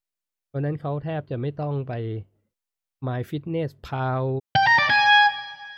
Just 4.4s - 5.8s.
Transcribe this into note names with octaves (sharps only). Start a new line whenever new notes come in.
G5
A#5
D5
G#5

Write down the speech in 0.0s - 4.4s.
เพราะนั้นเขาแทบจะไม่ต้องไป My Fitness พาว